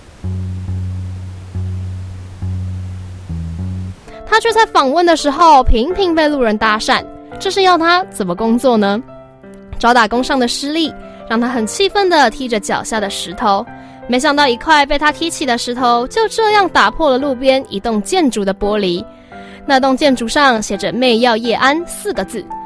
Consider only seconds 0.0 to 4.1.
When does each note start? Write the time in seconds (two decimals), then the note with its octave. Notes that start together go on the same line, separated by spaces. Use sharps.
0.24 F#2
0.68 F#2
1.55 F#2
2.42 F#2
3.29 E2
3.59 F#2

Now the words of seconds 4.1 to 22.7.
她却在访问的时候频频被路人搭讪，这是要她怎么工作呢？找打工上的失利，让她很气愤的踢着脚下的石头。没想到一块被她踢起的石头就这样打破了路边一栋建筑的玻璃。那栋建筑上写着“媚药叶安”四个字。